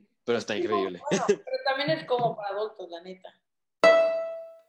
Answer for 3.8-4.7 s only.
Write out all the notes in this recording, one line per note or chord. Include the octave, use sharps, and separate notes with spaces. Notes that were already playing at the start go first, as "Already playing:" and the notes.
E5